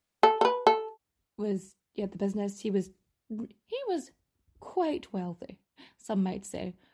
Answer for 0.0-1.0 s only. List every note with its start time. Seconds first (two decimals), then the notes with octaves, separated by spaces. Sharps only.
0.23 A4
0.41 A4
0.45 B4
0.67 A4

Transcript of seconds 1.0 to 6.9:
was yeah the business. He was he was quite wealthy. Some might say